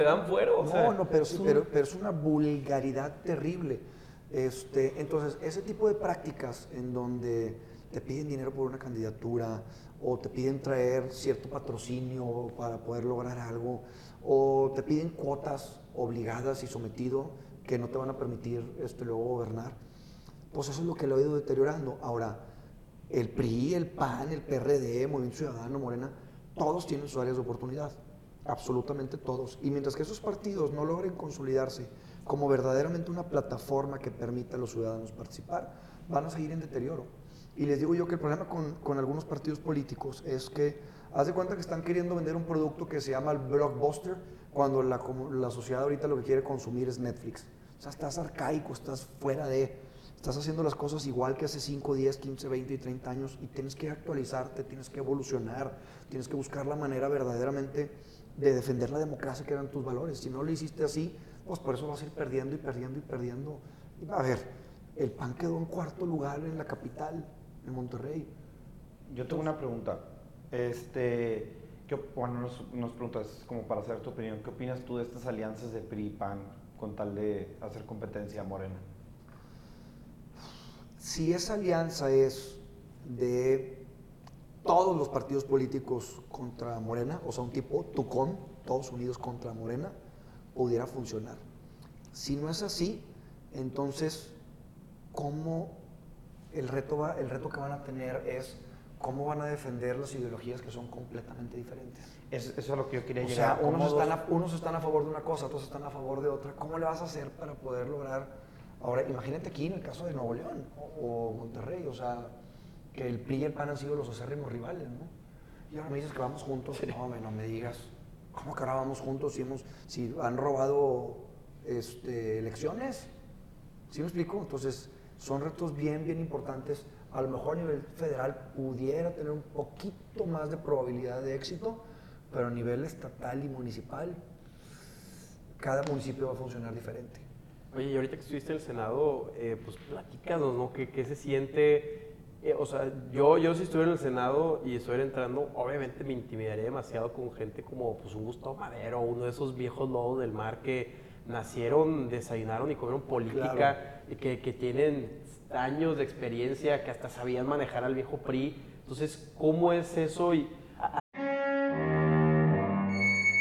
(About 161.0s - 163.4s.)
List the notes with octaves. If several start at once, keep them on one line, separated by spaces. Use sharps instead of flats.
C#4
D#2
G2
C#7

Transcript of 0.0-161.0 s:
dan fuero? no, no, pero, sí, pero, pero, es una vulgaridad terrible. Este, entonces, ese tipo de prácticas en donde te piden dinero por una candidatura o te piden traer cierto patrocinio para poder lograr algo o te piden cuotas obligadas y sometido que no te van a permitir este, luego gobernar, pues eso es lo que lo ha ido deteriorando. Ahora, el PRI, el PAN, el PRD, Movimiento Ciudadano, Morena, todos tienen sus áreas de oportunidad, absolutamente todos. Y mientras que esos partidos no logren consolidarse como verdaderamente una plataforma que permita a los ciudadanos participar, van a seguir en deterioro. Y les digo yo que el problema con, con algunos partidos políticos es que haz de cuenta que están queriendo vender un producto que se llama el blockbuster, cuando la, la sociedad ahorita lo que quiere consumir es Netflix. O sea, estás arcaico, estás fuera de... Estás haciendo las cosas igual que hace 5, 10, 15, 20 y 30 años y tienes que actualizarte, tienes que evolucionar, tienes que buscar la manera verdaderamente de defender la democracia que eran tus valores. Si no lo hiciste así, pues por eso vas a ir perdiendo y perdiendo y perdiendo. A ver, el PAN quedó en cuarto lugar en la capital, en Monterrey. Yo tengo una pregunta. Este, ¿qué, bueno, nos, nos, preguntas como para saber tu opinión. ¿Qué opinas tú de estas alianzas de PRI y PAN con tal de hacer competencia a Morena? Si esa alianza es de todos los partidos políticos contra Morena, o sea, un tipo Tucón, todos unidos contra Morena, pudiera funcionar. Si no es así, entonces, ¿cómo el reto, va, el reto que van a tener es cómo van a defender las ideologías que son completamente diferentes. Eso, eso es lo que yo quería o llegar. Sea, unos, están a, unos están a favor de una cosa, otros están a favor de otra. ¿Cómo le vas a hacer para poder lograr? Ahora, imagínate aquí en el caso de Nuevo León o, o Monterrey, o sea, que el PRI y el PAN han sido los acérrimos rivales, ¿no? Y ahora me dices que vamos juntos. Sí. No, no me digas. ¿Cómo que ahora vamos juntos si, hemos, si han robado este, elecciones? ¿Sí me explico? Entonces, son retos bien, bien importantes. A lo mejor a nivel federal pudiera tener un poquito más de probabilidad de éxito, pero a nivel estatal y municipal, cada municipio va a funcionar diferente. Oye, y ahorita que estuviste en el Senado, eh, pues platícanos, ¿no? ¿Qué, qué se siente? Eh, o sea, yo, yo si estuviera en el Senado y estuviera entrando, obviamente me intimidaría demasiado con gente como pues, un Gustavo Madero, uno de esos viejos lobos del mar que nacieron, desayunaron y comieron política, claro. que, que, tienen años de experiencia, que hasta sabían manejar al viejo PRI. Entonces, ¿cómo es eso? Y a,